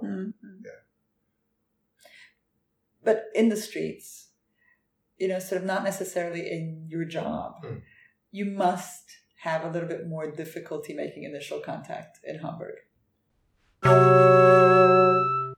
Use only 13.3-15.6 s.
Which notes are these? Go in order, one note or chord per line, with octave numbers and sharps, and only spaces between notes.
C3 F#3 C#5 E6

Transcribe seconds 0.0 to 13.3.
Mhm. Yeah. But in the streets, you know, sort of not necessarily in your job, Hmm. you must have a little bit more difficulty making initial contact in Hamburg